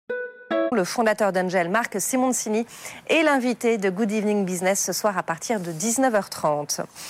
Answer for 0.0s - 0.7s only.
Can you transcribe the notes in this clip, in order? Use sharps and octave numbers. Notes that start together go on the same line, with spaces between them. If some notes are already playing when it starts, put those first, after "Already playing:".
B4
E4 C#5 E5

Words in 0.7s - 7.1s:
Le fondateur d'Angel, Marc Simoncini, est l'invité de Good Evening Business ce soir à partir de 19h30.